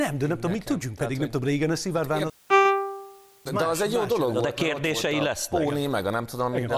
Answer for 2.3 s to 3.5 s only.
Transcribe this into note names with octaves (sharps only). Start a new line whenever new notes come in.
G4